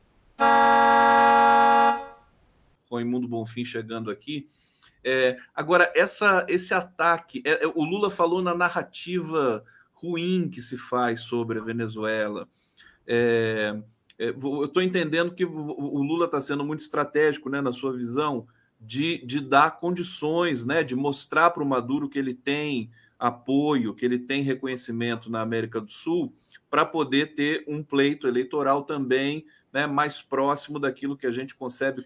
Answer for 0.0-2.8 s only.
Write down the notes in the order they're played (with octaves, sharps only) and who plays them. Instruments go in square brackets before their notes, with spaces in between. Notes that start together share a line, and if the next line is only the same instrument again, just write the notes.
[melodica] A#3 C#4